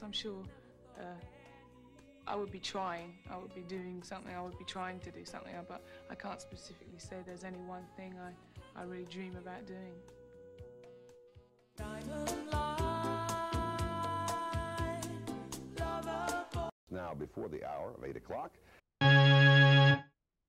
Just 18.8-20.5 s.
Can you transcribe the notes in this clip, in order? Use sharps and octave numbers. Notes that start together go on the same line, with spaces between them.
C#3 G#5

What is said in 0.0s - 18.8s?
I'm sure uh, I would be trying. I would be doing something. I would be trying to do something. But I can't specifically say there's any one thing I, I really dream about doing. Now, before the hour of 8 o'clock,